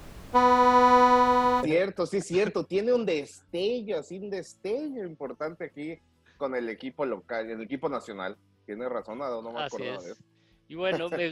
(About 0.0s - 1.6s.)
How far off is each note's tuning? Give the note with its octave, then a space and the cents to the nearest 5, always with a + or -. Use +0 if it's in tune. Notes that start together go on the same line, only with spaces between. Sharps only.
B3 +15 B4 -5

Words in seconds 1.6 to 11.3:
cierto, sí es cierto. Tiene un destello, así un destello importante aquí con el equipo local, el equipo nacional. Tiene razón, no me acordaba de eso. Y bueno,